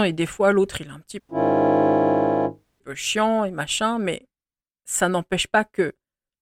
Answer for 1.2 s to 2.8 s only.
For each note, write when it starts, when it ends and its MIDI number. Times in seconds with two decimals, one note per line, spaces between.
1.32 2.45 44
1.32 2.45 51
1.32 2.45 61
1.32 2.45 64
1.32 2.45 65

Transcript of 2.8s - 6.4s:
peu chiant et machin, mais ça n'empêche pas que